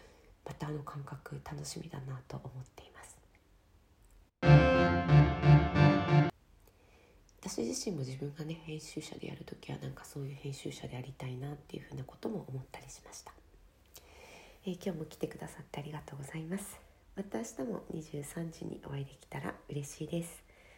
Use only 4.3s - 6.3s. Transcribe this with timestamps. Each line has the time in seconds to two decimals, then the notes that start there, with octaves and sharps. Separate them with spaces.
4.43 D2 D3 F3 C4
4.75 F2 F3
5.08 D2 D3 F3
5.43 D2 D3 F3
5.74 G2 D3 F3 D4
6.08 D3 F3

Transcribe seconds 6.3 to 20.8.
私自身も自分がね編集者でやる時はなんかそういう編集者でありたいなっていうふうなことも思ったりしました、えー、今日も来てくださってありがとうございます。また明日も23時にお会いできたら嬉しいです。